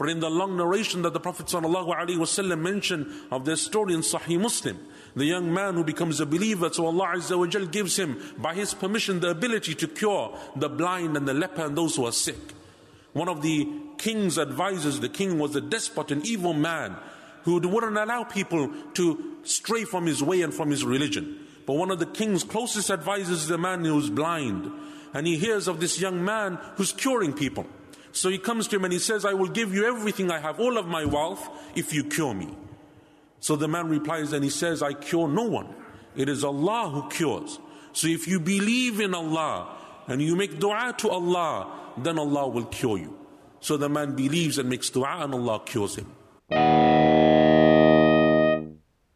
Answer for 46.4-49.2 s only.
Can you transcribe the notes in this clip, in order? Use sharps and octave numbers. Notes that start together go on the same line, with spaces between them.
D#2 D#5 F#5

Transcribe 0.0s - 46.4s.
But in the long narration that the Prophet ﷺ mentioned of their story in Sahih Muslim, the young man who becomes a believer, so Allah Azza gives him, by His permission, the ability to cure the blind and the leper and those who are sick. One of the king's advisors, the king was a despot, an evil man, who wouldn't allow people to stray from his way and from his religion. But one of the king's closest advisors is a man who's blind. And he hears of this young man who's curing people. So he comes to him and he says, I will give you everything I have, all of my wealth, if you cure me. So the man replies and he says, I cure no one. It is Allah who cures. So if you believe in Allah and you make dua to Allah, then Allah will cure you. So the man believes and makes dua and Allah cures him.